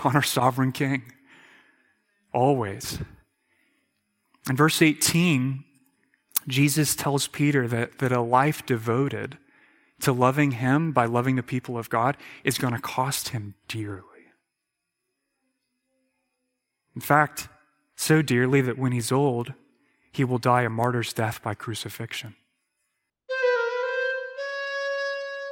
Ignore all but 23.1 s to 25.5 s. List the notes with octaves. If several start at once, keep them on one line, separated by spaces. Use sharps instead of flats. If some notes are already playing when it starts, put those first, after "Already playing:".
C5
B4
A#4
B4
C5
C#5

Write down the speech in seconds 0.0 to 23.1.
on our sovereign king. Always. In verse 18, Jesus tells Peter that, that a life devoted to loving him by loving the people of God is going to cost him dearly. In fact, so dearly that when he's old, he will die a martyr's death by crucifixion.